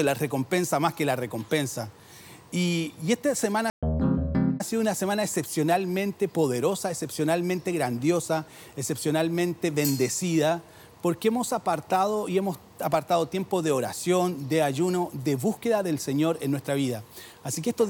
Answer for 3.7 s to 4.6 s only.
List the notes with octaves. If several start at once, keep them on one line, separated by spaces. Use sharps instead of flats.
D#2
C#3 F3 G#3 C4
D#2
C#3 F3 G#3 C4